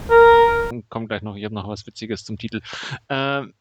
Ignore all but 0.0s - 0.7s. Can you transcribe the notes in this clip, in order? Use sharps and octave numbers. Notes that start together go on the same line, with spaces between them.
A#4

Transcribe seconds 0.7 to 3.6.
kommen gleich noch, ich habe noch was Witziges zum Titel. Äh,